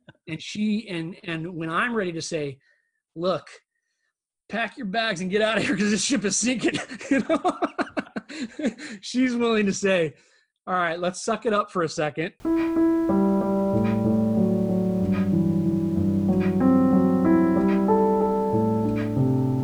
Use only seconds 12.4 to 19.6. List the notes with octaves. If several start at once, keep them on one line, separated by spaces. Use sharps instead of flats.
E4
E4
G3
G3
A2
A2
F#3
F#3
G2
E3
E3
G2
F#3
C4
F#3
E4
G3
A4
A4
A2
D4
C3